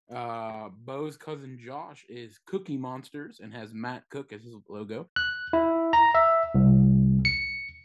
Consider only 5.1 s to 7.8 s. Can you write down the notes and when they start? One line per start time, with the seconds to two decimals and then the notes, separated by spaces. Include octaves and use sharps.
5.16 F#6
5.53 E4
5.93 A#5
6.15 E5
6.55 C2
7.25 C#7